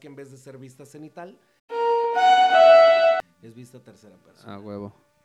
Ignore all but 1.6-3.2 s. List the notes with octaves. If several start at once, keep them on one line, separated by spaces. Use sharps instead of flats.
A#4
F#5
E5 F#5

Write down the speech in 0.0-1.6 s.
que en vez de ser vista cenital,